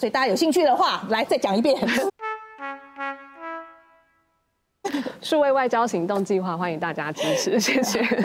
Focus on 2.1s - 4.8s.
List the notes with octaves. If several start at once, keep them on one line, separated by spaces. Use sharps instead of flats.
A4
C#4
C#4
E4